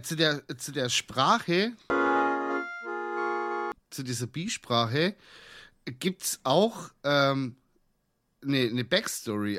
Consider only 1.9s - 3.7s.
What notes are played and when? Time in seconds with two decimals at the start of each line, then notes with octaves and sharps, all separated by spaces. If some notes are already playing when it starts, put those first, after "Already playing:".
Already playing: A#3 C#4 F4 G#4 B4
2.15 D#5
2.40 D#5
2.50 F5
2.83 A#3 F4 G#4
3.17 C#6
3.50 C#6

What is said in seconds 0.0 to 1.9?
zu der zu der Sprache,